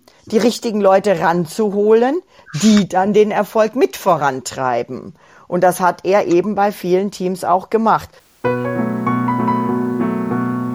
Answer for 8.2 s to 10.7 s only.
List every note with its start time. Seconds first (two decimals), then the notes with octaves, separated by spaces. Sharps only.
8.44 B2 B4
8.65 C#5
8.75 F#3 A3
9.07 B2 C#6
9.28 B5
9.38 F#3 A3
9.48 B5
9.69 B2
10.00 F#3 A3
10.31 B2